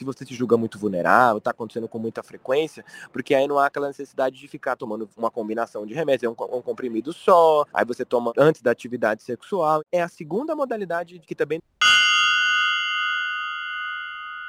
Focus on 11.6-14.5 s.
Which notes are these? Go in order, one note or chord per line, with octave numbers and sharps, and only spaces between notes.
D#6 F6 F#6 C7 F#7